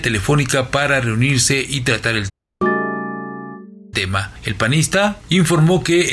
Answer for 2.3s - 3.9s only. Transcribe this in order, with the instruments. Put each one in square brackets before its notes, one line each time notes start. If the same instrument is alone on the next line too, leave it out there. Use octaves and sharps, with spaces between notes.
[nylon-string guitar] C#3 D#4 [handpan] G3 A3 [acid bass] F#4 [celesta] D6 A6